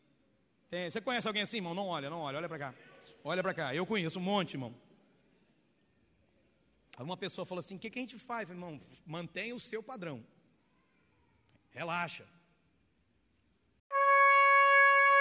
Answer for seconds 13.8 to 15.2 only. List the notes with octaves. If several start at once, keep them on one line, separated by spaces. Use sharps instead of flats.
C#5